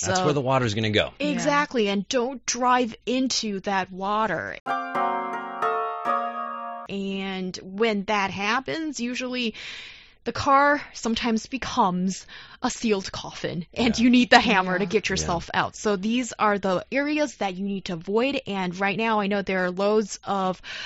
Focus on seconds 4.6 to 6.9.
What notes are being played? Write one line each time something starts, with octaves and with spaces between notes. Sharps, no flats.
C4 F5 G5 D6
F#3 A#3 C4 C6
A#4
A4 D#5 F5 C#6
A#3 C#5 D#5 D#6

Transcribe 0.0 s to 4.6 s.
That's uh, where the water's going to go. Exactly, and don't drive into that water.